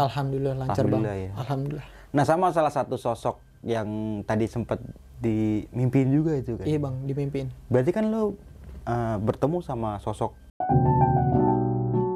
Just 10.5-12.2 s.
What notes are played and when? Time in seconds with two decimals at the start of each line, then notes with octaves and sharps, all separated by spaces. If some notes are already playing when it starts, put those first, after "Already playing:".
10.60 F#5
10.69 E1 D2 C#3 G5
10.85 A5
11.01 G5
11.16 F#5
11.32 B1 B2 G3 F#5
11.40 A5
11.47 G5
11.93 F#3 A5